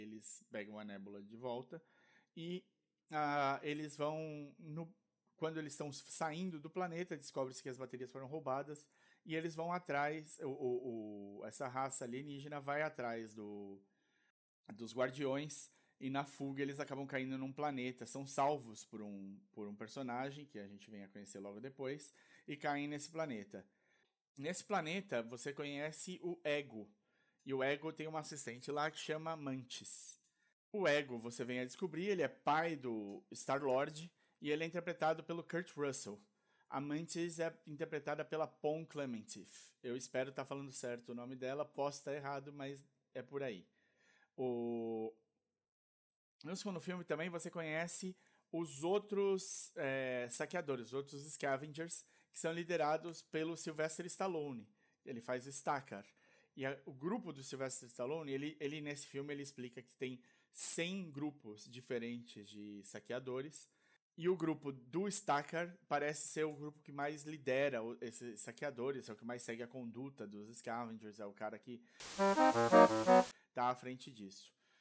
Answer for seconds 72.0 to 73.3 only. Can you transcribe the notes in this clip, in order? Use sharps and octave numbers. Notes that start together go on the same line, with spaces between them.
G3
C4 D#4
A#2
F#3 A#3 D#4
A2
F#3 B3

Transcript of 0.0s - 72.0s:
eles pegam a nébula de volta e uh, eles vão no, quando eles estão saindo do planeta descobre-se que as baterias foram roubadas e eles vão atrás o, o, o essa raça alienígena vai atrás do dos guardiões e na fuga eles acabam caindo num planeta, são salvos por um, por um personagem que a gente vem a conhecer logo depois, e caem nesse planeta. Nesse planeta você conhece o Ego, e o Ego tem uma assistente lá que chama Mantis. O Ego, você vem a descobrir, ele é pai do Star-Lord, e ele é interpretado pelo Kurt Russell. A Mantis é interpretada pela Pon Clementif. Eu espero estar tá falando certo o nome dela, posso estar errado, mas é por aí. O, no segundo filme também você conhece os outros é, saqueadores, os outros scavengers, que são liderados pelo Sylvester Stallone. Ele faz o Stacker. E a, o grupo do Sylvester Stallone, ele, ele nesse filme ele explica que tem 100 grupos diferentes de saqueadores. E o grupo do Stacker parece ser o grupo que mais lidera esses saqueadores, é o que mais segue a conduta dos scavengers, é o cara que